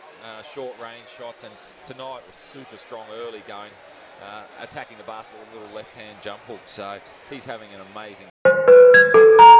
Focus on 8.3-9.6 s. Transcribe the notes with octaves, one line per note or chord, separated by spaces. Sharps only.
C5
B4
G#6
A4
A#5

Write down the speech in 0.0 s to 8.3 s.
uh, short range shots. And tonight was super strong early going. Uh, attacking the basket with a little left-hand jump hook, so he's having an amazing